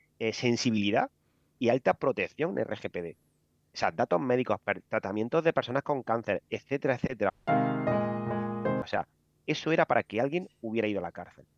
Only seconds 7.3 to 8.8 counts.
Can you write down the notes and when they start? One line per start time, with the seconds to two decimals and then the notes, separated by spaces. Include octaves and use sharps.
7.47 C3 D#3 G#3 F5
7.87 A#2 G#3 D#5
8.26 A#2 G#3
8.65 C3 D#3 G#3 C5